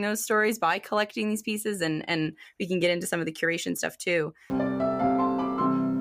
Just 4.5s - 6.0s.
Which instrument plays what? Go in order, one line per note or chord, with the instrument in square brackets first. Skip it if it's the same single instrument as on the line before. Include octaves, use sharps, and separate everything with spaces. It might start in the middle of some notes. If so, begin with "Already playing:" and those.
Already playing: [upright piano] C2 C3 G3 C4
D5
E5
C2 C3 G3 C4 F5 A5
A5 C6
B5 D6
C3 E3 G3 C6 E6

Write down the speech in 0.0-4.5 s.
those stories by collecting these pieces and and we can get into some of the curation stuff too